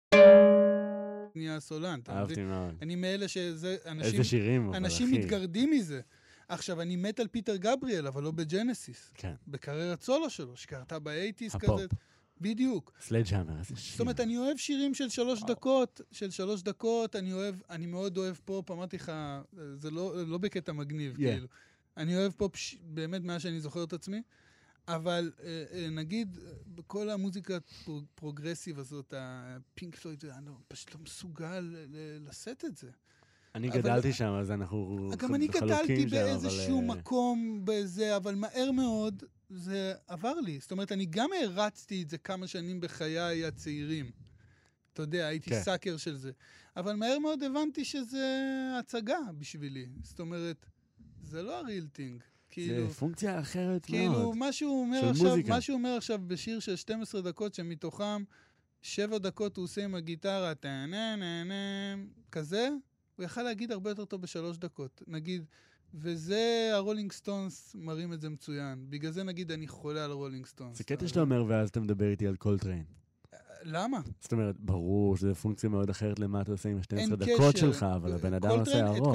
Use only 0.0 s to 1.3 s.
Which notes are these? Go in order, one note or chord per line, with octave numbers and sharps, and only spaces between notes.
G#3 D5